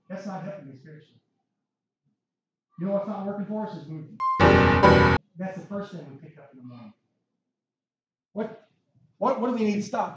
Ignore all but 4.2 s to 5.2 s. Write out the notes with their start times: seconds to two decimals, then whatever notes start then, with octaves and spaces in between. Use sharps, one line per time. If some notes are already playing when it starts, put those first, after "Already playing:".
Already playing: C6
4.40 F#1 E2 B2 G3
4.83 F#1 E2 B2 G3 B5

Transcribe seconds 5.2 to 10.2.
that's the first thing we pick up in the morning. What, what, what do we need to stop?